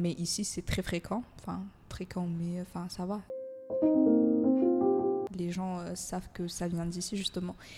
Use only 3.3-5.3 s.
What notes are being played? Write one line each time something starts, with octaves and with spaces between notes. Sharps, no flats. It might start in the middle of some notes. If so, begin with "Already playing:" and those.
Already playing: C5
C5
D#4
C4
A#3
C4
F4
G4
G4